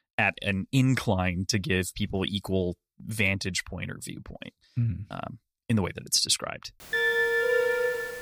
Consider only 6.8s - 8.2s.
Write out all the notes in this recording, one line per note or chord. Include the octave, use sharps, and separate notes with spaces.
A#4 A6
B4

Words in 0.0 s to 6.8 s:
at an incline to give people equal vantage point or viewpoint Mhm. um, in the way that it's described.